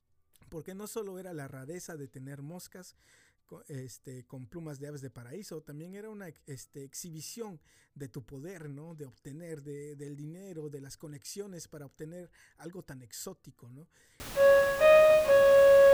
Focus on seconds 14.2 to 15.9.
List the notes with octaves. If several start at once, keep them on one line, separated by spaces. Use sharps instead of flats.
C#5
D#5
C#5